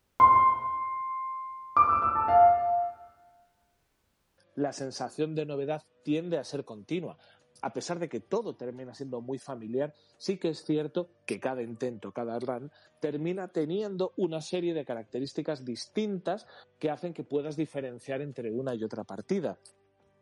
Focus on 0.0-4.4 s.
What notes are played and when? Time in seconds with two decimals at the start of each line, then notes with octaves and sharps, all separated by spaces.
0.20 C6
1.77 D6
1.89 E6
2.02 E6
2.15 A5
2.28 F5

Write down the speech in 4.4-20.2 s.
la sensación de novedad tiende a ser continua. A pesar de que todo termina siendo muy familiar, sí que es cierto que cada intento, cada run, termina teniendo una serie de características distintas que hacen que puedas diferenciar entre una y otra partida.